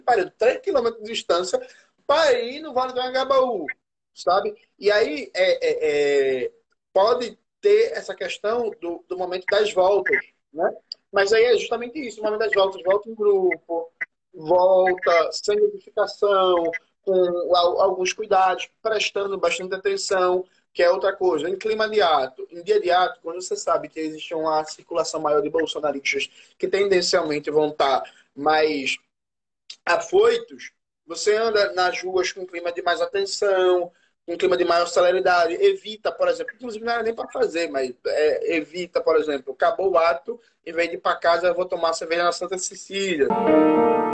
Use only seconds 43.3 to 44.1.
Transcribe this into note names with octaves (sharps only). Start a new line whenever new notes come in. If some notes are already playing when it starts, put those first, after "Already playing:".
Already playing: G3 A#3 A4
D#4
A#3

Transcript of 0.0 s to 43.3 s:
pariu, 3 km de distância, para ir no Vale do Anhangabaú. Sabe? E aí é, é, é, pode ter essa questão do, do momento das voltas. Né? Mas aí é justamente isso, o momento das voltas, volta em grupo, volta sem notificação, com alguns cuidados, prestando bastante atenção, que é outra coisa. Em clima de ato, em dia de ato, quando você sabe que existe uma circulação maior de bolsonaristas que tendencialmente vão estar mais afoitos, você anda nas ruas com um clima de mais atenção, um clima de maior celeridade. Evita, por exemplo, inclusive não era nem para fazer, mas é, evita, por exemplo, acabou o ato, em vez de ir para casa, eu vou tomar cerveja na Santa Cecília,